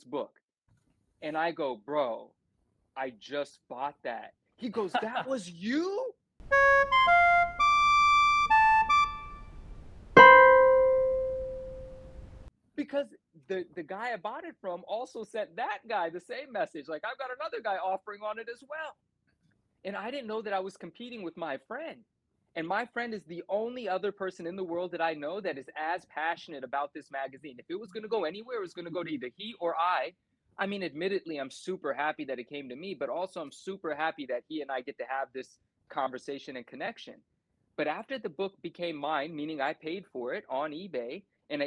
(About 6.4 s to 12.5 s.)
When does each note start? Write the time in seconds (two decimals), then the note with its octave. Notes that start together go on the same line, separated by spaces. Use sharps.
6.52 C#5
6.92 C6
7.07 F5
7.60 D6
8.50 A5
8.89 D6
10.17 C5 B5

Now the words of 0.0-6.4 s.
book. And I go, bro, I just bought that. He goes, that was you?